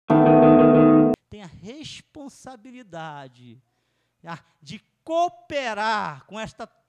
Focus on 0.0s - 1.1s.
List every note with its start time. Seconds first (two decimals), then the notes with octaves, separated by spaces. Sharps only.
0.10 D#3 A3 B3
0.26 D#3
0.42 D#3
0.59 D#3
0.75 D#3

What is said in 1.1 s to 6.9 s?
tem a responsabilidade de cooperar com esta